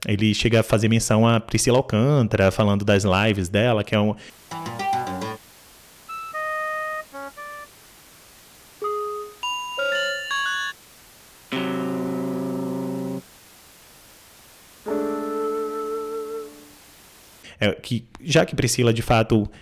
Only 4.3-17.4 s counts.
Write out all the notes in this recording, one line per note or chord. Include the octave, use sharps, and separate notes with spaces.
E3
A#2
G4
B2
F#2
A2
E6
D#5
C#4
D5
G#4 D#6
B5 F7
C5 C#5 F6
A6 F#7
C#6 G#6
F#6
C3 F#3
G#3 A3 D4 A4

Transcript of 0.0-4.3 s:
Ele chega a fazer menção a Priscila Alcântara, falando das lives dela, que é um.